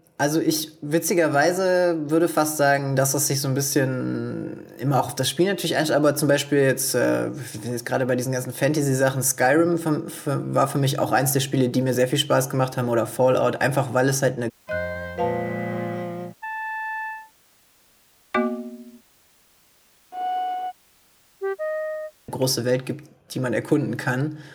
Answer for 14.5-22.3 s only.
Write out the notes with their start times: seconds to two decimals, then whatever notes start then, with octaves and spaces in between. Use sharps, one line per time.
14.69 F2 C5 D#5 F#6
15.18 A#2 F3 G#3 B4 F5 A5
16.43 A5
18.34 A#3 B3 F#4 D#5 G#5 D6
20.15 F#5
21.41 G4
21.59 D#5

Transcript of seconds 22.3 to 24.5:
große Welt gibt, die man erkunden kann.